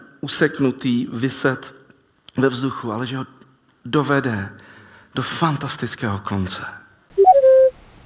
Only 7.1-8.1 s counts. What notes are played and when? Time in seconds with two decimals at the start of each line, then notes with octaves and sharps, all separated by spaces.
7.18 G4
7.26 F#5
7.34 C#5
7.42 C5